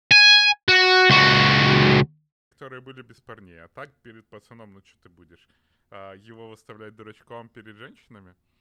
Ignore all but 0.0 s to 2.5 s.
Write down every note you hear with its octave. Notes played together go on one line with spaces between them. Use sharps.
G#5
F#4
C#2 F#4